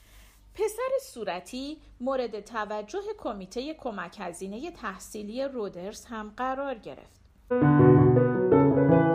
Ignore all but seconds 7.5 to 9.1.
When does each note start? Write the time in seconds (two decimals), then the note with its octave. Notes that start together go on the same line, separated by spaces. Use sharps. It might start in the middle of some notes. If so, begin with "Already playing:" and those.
Already playing: B3
7.61 D3
7.79 B2
7.97 B2
8.16 B3
8.34 F#3
8.52 C#3 A4
8.71 C#3
8.77 B4
8.89 E3 B4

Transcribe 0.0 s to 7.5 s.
پسر صورتی مورد توجه کمیته کمک هزینه تحصیلی رودرز هم قرار گرفت.